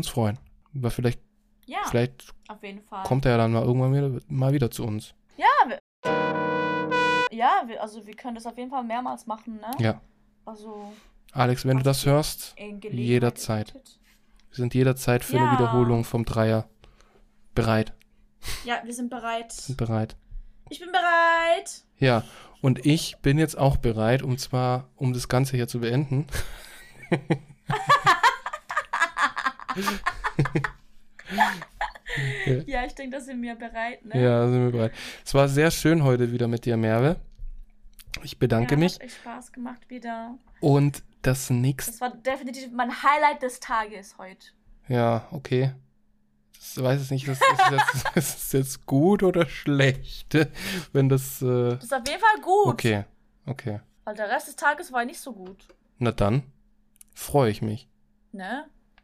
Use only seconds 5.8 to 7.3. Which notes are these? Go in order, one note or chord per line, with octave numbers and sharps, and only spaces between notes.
G2 D#3 F#3 A#3 B4
B4
B4